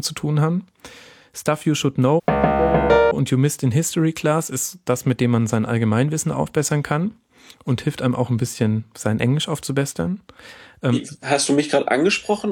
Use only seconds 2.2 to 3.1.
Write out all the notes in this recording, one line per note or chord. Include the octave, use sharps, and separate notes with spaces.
C#2
C#2
E3
C#2
A#4 D5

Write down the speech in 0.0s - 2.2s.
zu tun haben. Stuff You Should Know